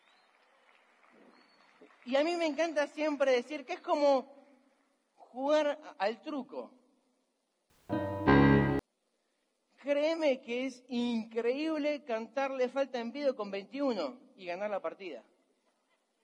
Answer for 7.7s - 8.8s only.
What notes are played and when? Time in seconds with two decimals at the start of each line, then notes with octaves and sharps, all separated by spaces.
7.89 G2 D#4
8.27 C#2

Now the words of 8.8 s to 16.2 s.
Créeme que es increíble cantarle falta en video con 21 y ganar la partida.